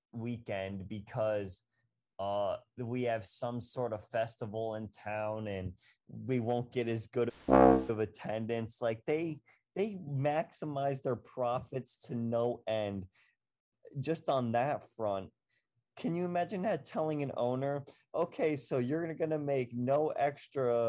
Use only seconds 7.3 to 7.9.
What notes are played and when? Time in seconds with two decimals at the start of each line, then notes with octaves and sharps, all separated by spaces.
7.48 C2